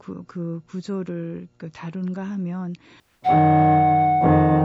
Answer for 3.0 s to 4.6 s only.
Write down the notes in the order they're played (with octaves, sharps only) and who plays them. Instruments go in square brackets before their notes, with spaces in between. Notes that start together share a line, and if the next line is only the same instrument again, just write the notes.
[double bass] F#2 D#3 [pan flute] F#5
[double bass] F2 D#3